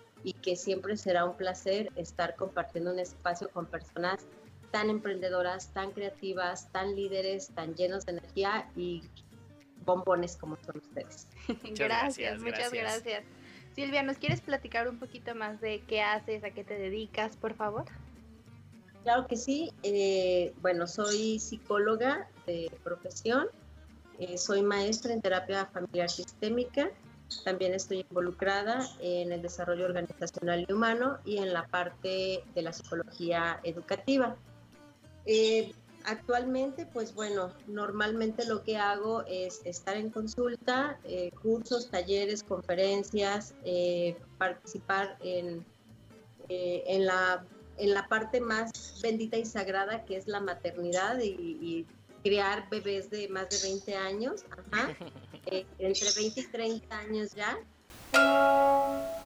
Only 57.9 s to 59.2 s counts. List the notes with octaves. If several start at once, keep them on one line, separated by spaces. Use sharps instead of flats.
C#4 E5 F6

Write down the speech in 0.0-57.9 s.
y que siempre será un placer estar compartiendo un espacio con personas tan emprendedoras, tan creativas, tan líderes, tan llenos de energía y bombones como son ustedes. gracias, muchas gracias. Silvia, ¿nos quieres platicar un poquito más de qué haces, a qué te dedicas, por favor? Claro que sí. Eh, bueno, soy psicóloga de profesión eh, soy maestra en terapia familiar sistémica. También estoy involucrada en el desarrollo organizacional y humano y en la parte de la psicología educativa. Eh, actualmente, pues bueno, normalmente lo que hago es estar en consulta, eh, cursos, talleres, conferencias, participar en, en, la, en la parte más bendita y sagrada que es la maternidad y criar bebés de más de 20 años, eh, entre 20 y 30 años ya.